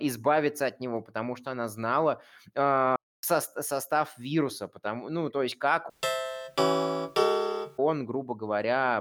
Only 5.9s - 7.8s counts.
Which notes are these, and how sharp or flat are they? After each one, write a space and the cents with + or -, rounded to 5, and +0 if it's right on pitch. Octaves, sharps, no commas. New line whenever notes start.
C5 +0 E5 -15 A5 +10
E3 +0 C#4 +0 F#4 +45
G#3 +0 F#4 +40 A4 +35